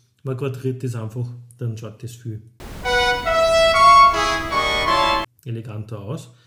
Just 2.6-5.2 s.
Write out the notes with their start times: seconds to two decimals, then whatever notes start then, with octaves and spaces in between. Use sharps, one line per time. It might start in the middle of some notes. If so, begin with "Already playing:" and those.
2.84 B4 F#5
3.26 E5
3.74 F5 C#6
4.14 E4 G#4
4.51 A#3 D4 G4 D#5 B5 C#6
4.86 G3 E4 F4 C#5 A5 C6